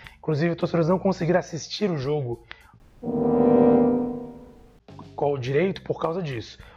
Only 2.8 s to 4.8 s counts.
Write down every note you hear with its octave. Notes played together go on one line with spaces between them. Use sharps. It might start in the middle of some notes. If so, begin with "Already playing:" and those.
A1 D#2 D3 G3 A#3 B3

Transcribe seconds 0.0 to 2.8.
Inclusive, torcedores não conseguiram assistir o jogo